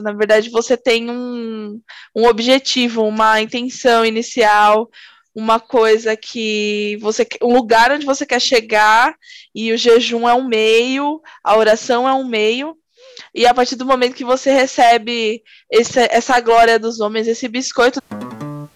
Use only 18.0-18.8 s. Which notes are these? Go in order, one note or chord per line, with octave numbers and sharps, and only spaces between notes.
G#2
B2
A2
D3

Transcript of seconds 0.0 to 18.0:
Na verdade, você tem um, um objetivo, uma intenção inicial, uma coisa que você um lugar onde você quer chegar e o jejum é um meio, a oração é um meio. E a partir do momento que você recebe esse, essa glória dos homens, esse biscoito,